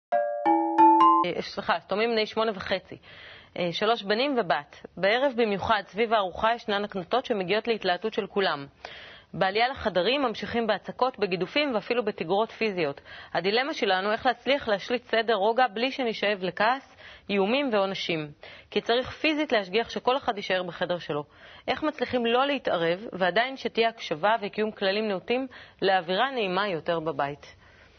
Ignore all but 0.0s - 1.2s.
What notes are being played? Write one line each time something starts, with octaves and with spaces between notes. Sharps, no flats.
D5 F5
E4 G#5
E4 A5
C6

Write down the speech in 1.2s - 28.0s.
סליחה, תאומים בני שמונה וחצי. שלוש בנים ובת. בערב במיוחד, סביב הארוחה, ישנן הקנטות שמגיעות להתלהטות של כולם. בעלייה לחדרים ממשיכים בהצקות, בגידופים ואפילו בתגרות פיזיות. הדילמה שלנו איך להצליח להשליט סדר רוגע בלי שנשאב לכעס, איומים ועונשים. כי צריך פיזית להשגיח שכל אחד יישאר בחדר שלו. איך מצליחים לא להתערב ועדיין שתהיה הקשבה וקיום כללים נאותים לאווירה נעימה יותר בבית?